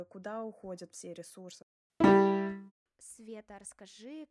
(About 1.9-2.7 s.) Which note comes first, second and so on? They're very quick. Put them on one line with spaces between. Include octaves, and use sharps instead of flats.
E4 G3 G4